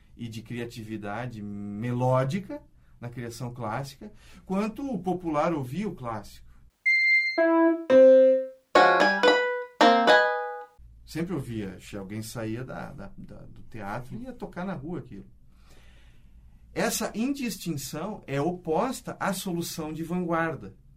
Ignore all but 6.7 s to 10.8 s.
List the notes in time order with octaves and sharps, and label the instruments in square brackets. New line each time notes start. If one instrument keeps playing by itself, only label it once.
[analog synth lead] C7
E4
[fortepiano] C4
[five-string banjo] F3 G#3 C#4 F#4
G3 G#5
B4 B5
A#3 C4 A#5
B4 D#5 G#5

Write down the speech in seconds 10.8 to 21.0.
Sempre ouvia. Se alguém saía da, da, da, do teatro e ia tocar na rua aquilo. Essa indistinção é oposta à solução de vanguarda.